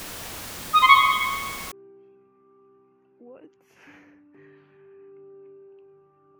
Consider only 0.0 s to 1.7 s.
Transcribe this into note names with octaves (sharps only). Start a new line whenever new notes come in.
D#6
C6
C#6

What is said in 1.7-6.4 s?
What?